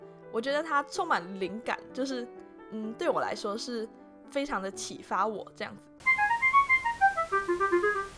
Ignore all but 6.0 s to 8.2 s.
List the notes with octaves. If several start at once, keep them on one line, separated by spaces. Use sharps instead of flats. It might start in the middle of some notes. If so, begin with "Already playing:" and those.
C6
G#5
A#5
C6
C#6
C6
A#5
G5
E5
G4
F4
G4
F4
G#4
G4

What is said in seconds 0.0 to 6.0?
我觉得它充满灵感，就是嗯，对我来说是。非常的启发我这样子，